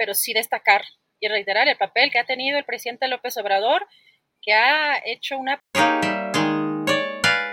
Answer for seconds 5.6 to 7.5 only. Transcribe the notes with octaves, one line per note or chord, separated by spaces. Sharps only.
A#3 D#4 G4 G#4 C#5
G3 E5
D#3 G#3 G#4
C#5 D5
B4 D5 F5 G#5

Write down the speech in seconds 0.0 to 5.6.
pero sí destacar y reiterar el papel que ha tenido el presidente López Obrador, que ha hecho una